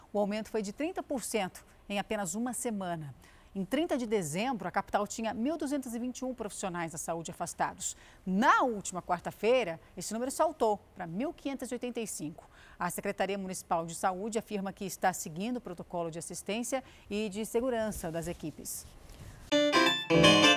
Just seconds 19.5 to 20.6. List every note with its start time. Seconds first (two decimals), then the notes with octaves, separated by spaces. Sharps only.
19.52 D4
19.73 C4 E4 F4 G4
19.86 A5
20.10 D2 E3
20.23 G#2 F#4 D5 G#5 C6
20.43 D4 A4 C5 D5 F5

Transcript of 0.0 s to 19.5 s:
O aumento foi de 30% em apenas uma semana. Em 30 de dezembro, a capital tinha 1.221 profissionais da saúde afastados. Na última quarta-feira, esse número saltou para 1.585. A Secretaria Municipal de Saúde afirma que está seguindo o protocolo de assistência e de segurança das equipes.